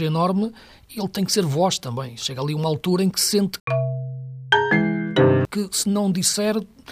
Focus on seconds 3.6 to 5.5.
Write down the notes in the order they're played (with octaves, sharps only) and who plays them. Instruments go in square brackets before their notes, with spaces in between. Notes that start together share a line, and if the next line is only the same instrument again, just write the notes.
[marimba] C3 E5
[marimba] G#4 [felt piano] A5 A#5 G6
[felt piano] E3 C7 [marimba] G#3
[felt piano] G2 C3 D#3 [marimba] G4 C5